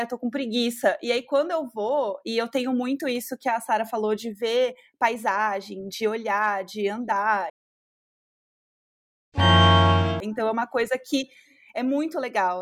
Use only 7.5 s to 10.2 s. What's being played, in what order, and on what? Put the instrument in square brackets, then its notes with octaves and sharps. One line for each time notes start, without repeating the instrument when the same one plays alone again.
[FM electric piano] F#2 [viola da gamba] D#3 A#3 E4 [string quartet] F3 A#5 G6 [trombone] C#4